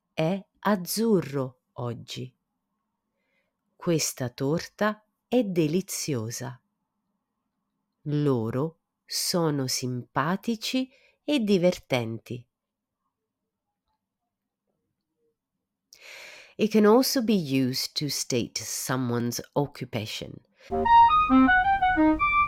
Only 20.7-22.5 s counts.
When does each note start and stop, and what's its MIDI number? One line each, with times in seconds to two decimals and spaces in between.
20.71 20.81 39
20.86 21.04 82
21.10 21.25 87
21.30 21.46 60
21.48 21.60 78
21.65 21.75 79
21.81 21.93 78
21.97 22.11 63
22.20 22.43 86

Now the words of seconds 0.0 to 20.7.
è azzurro oggi. Questa torta è deliziosa. Loro sono simpatici e divertenti. It can also be used to state someone's occupation.